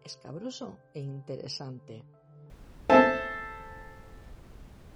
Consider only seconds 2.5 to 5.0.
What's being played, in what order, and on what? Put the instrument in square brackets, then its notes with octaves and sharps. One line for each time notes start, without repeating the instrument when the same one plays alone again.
[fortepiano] A4 C5 E5 G#5 A5